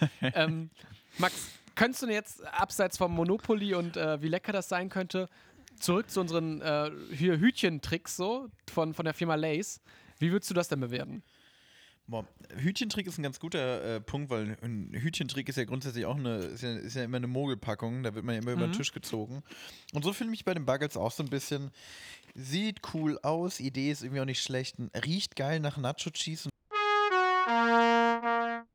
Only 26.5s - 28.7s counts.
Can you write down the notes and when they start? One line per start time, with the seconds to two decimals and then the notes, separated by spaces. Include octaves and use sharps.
26.72 G#4
27.09 F#4
27.47 A#3
28.22 A#3